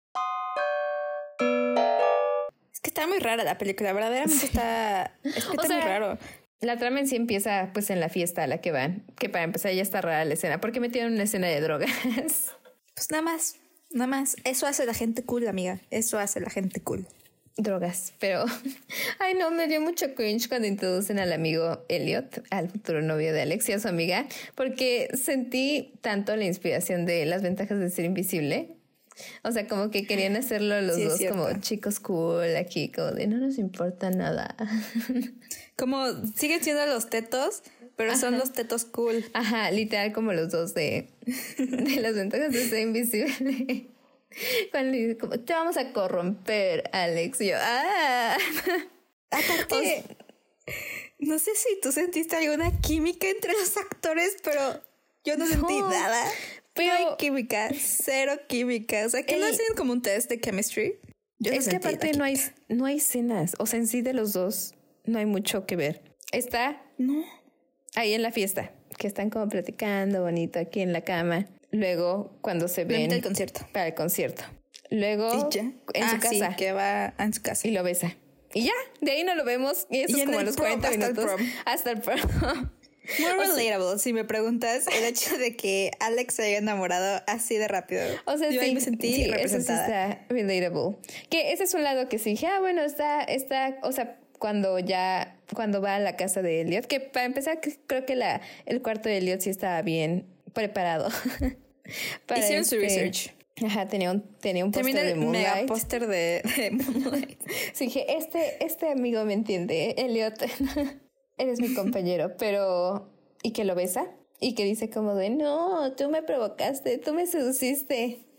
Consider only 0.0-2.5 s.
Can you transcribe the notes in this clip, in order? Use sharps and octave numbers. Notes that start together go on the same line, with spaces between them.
F#5 C6 D#6
D5 F#5 C#6 G6
B3 B4 D5 E6 D7
A4 D5 E5 F5 G5 A#5
B4 D5 G#5 D6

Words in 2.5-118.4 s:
Es que está muy rara la película, verdaderamente está, es que está muy raro. La trama en sí empieza pues en la fiesta a la que van, que para empezar ya está rara la escena, porque metieron una escena de drogas. Pues nada más, nada más. Eso hace la gente cool, amiga. Eso hace la gente cool. Drogas, pero ay no, me dio mucho cringe cuando introducen al amigo Elliot, al futuro novio de Alexia, su amiga, porque sentí tanto la inspiración de las ventajas de ser invisible o sea, como que querían hacerlo los dos como chicos cool aquí, como de no nos importa nada. Como siguen siendo los tetos, pero son los tetos cool. Ajá, literal como los dos de, de las ventajas de ser invisible. Cuando como, te vamos a corromper, Alex. Y yo, ah. Aparte, no sé si tú sentiste alguna química entre los actores, pero Yo no, sentí nada. Pero no hay química, cero química. O sea, que no hacen como un test de chemistry. Yo es que aparte no hay, no hay escenas. O sea, en sí de los dos no hay mucho que ver. Está no. ahí en la fiesta, que están como platicando bonito aquí en la cama. Luego, cuando se ven. el concierto. Para el concierto. Luego, en su ah, casa. que va en su casa. Y lo besa. Y ya, de ahí no lo vemos. Y eso es como los 40 minutos. Hasta el prom. Muy relatable, si me preguntas, el hecho de que Alex se haya enamorado así de rápido. O sea, Yo sí, me sentí representada. está relatable. Que ese es un lado que sí dije, ah, bueno, está, está, o sea, cuando ya, cuando va a la casa de Elliot, que para empezar, creo que la, el cuarto de Elliot sí estaba bien preparado. Hicieron su este research. Ajá, tenía un, tenía un póster de Moonlight. póster de, de Moonlight. sí, dije, este, este amigo me entiende, Elliot, eres mi compañero, pero... ¿Y que lo besa? Y que dice como de, no, tú me provocaste, tú me seduciste.